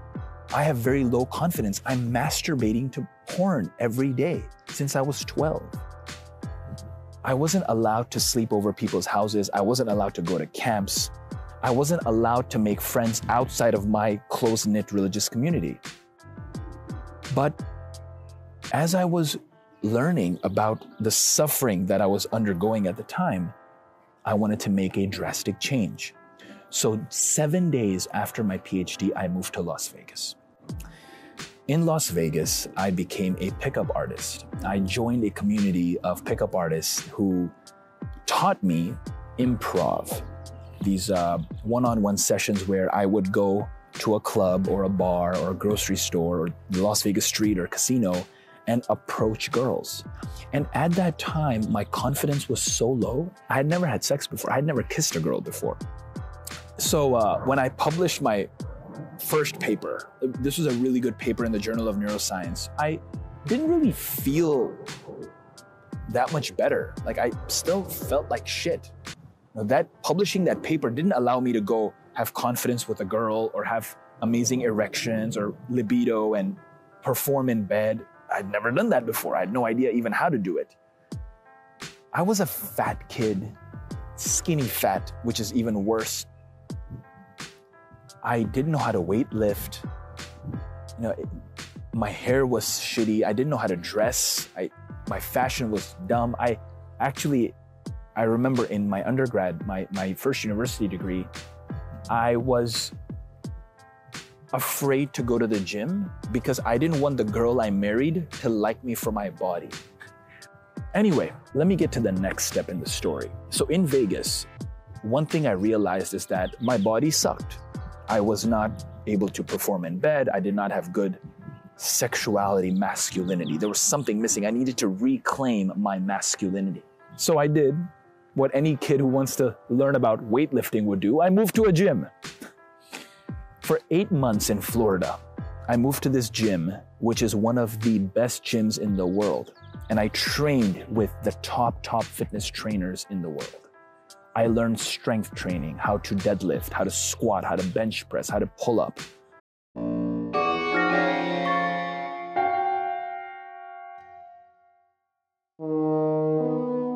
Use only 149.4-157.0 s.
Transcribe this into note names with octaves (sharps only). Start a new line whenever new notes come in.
A#1
E2 F#4 G#4 D5
F3 D#4 F6 A#6
F3 C#4 C#5 D5 F5 G#5
C#6 A6
F#4 F5 G5
D#3
B3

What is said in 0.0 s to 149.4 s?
I have very low confidence. I'm masturbating to porn every day since I was 12. I wasn't allowed to sleep over people's houses. I wasn't allowed to go to camps. I wasn't allowed to make friends outside of my close knit religious community. But as I was learning about the suffering that I was undergoing at the time, I wanted to make a drastic change. So, seven days after my PhD, I moved to Las Vegas. In Las Vegas, I became a pickup artist. I joined a community of pickup artists who taught me improv, these one on one sessions where I would go to a club or a bar or a grocery store or the Las Vegas street or casino and approach girls. And at that time, my confidence was so low. I had never had sex before, I had never kissed a girl before. So uh, when I published my first paper. This was a really good paper in the Journal of Neuroscience. I didn't really feel that much better. Like I still felt like shit. that publishing that paper didn't allow me to go have confidence with a girl or have amazing erections or libido and perform in bed. I'd never done that before. I had no idea even how to do it. I was a fat kid, skinny fat, which is even worse I didn't know how to weight lift. You know, it, my hair was shitty. I didn't know how to dress. I, my fashion was dumb. I actually, I remember in my undergrad, my, my first university degree, I was afraid to go to the gym because I didn't want the girl I married to like me for my body. Anyway, let me get to the next step in the story. So in Vegas, one thing I realized is that my body sucked. I was not able to perform in bed. I did not have good sexuality, masculinity. There was something missing. I needed to reclaim my masculinity. So I did what any kid who wants to learn about weightlifting would do. I moved to a gym. For eight months in Florida, I moved to this gym, which is one of the best gyms in the world. And I trained with the top, top fitness trainers in the world. I learned strength training, how to deadlift, how to squat, how to bench press, how to pull up,